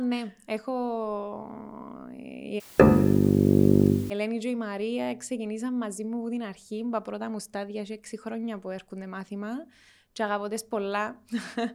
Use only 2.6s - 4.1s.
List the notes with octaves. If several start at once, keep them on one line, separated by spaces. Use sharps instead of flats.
G1 D2